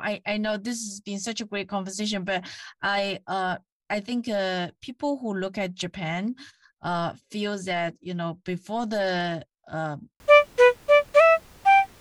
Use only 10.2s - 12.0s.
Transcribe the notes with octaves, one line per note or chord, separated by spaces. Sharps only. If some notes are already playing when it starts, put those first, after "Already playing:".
D5
B4
D5
D5
E5
G5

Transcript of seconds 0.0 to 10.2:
I, I know this has been such a great conversation, but I uh I think uh people who look at Japan uh feels that you know before the uh